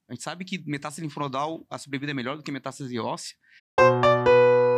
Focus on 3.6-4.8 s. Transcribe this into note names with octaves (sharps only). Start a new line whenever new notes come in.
B2 C5
D5
B4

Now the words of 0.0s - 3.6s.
A gente sabe que metástase linfonodal, a sobrevida é melhor do que metástase óssea.